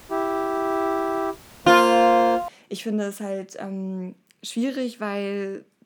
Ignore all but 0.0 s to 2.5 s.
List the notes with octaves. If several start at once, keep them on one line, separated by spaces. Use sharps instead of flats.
E4 G4
A#3 F4 C5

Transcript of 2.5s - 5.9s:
ich finde es halt ähm, schwierig, weil,